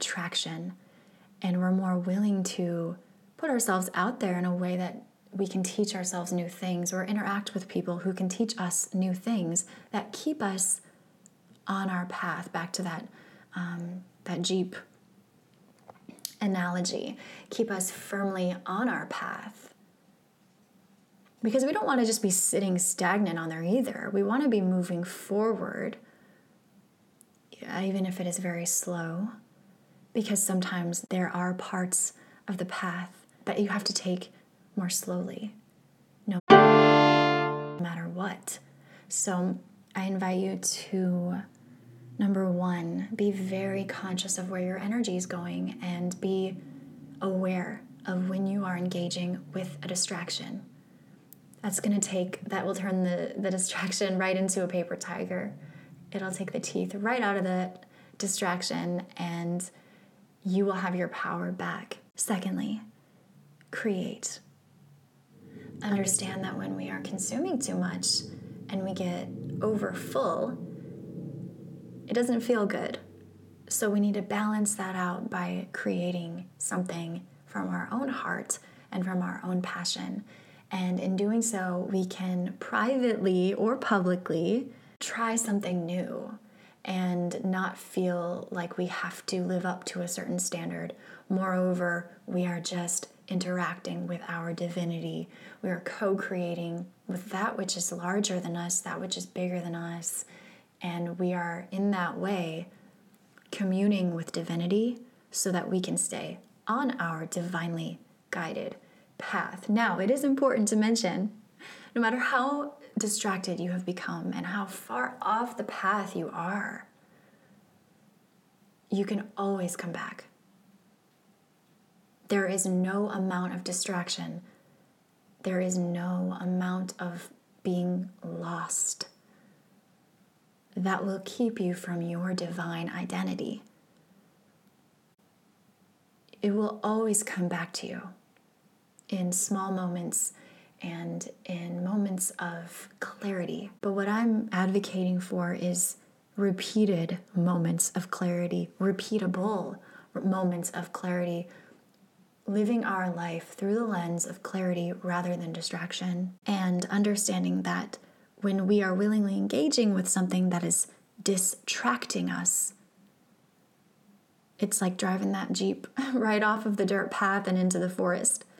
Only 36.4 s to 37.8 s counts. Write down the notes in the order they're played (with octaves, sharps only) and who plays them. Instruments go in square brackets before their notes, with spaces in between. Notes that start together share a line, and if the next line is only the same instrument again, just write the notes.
[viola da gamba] D3 D4 [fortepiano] A3 [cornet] F4 [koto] G4 F#5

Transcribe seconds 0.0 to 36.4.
traction and we're more willing to put ourselves out there in a way that we can teach ourselves new things or interact with people who can teach us new things that keep us on our path back to that um, that jeep analogy keep us firmly on our path. Because we don't want to just be sitting stagnant on there either. We want to be moving forward even if it is very slow. Because sometimes there are parts of the path that you have to take more slowly, no